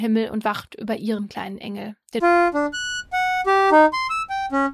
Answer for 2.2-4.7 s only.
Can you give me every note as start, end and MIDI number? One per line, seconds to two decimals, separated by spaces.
2.21 2.48 65
2.54 2.66 62
2.73 3.00 90
3.13 3.41 78
3.46 3.69 67
3.72 3.86 63
3.93 4.07 84
4.10 4.23 88
4.30 4.46 79
4.52 4.66 61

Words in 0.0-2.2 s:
Himmel und wacht über ihren kleinen Engel, der